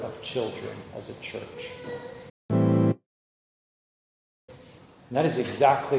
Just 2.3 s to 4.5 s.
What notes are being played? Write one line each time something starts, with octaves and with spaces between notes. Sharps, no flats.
A2 E3 G3 C4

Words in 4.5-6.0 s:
And that is exactly